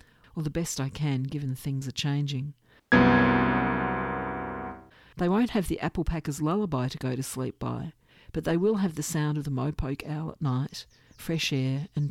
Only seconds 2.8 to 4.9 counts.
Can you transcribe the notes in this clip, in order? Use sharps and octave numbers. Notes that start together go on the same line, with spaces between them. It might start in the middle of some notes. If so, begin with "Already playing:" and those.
C2 F#2 B3 G#6